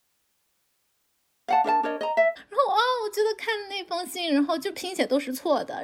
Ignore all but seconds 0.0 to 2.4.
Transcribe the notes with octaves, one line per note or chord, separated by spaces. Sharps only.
F5 F#5 A5
D4 A#4 E5 A5
D4 A#4 C#5 D#5
D#5 A#5
E5